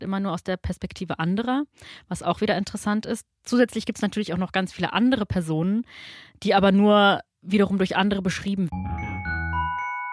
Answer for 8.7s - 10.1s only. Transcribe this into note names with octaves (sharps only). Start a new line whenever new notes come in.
F#2 G#5
F#2
E2
G#2 C#7
F#2
E2 F#6
B5
C#7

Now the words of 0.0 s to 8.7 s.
immer nur aus der Perspektive anderer, was auch wieder interessant ist. Zusätzlich gibt es natürlich auch noch ganz viele andere Personen, die aber nur wiederum durch andere beschrieben